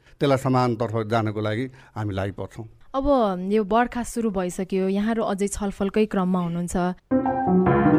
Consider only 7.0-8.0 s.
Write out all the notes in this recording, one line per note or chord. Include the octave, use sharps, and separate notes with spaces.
C4
G5
F#3
C#2
D#3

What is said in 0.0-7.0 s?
त्यसलाई समानतर्फ जानको लागि हामी लागि पर्छौँ अब यो बर्खा सुरु भइसक्यो यहाँहरू अझै छलफलकै क्रममा हुनुहुन्छ।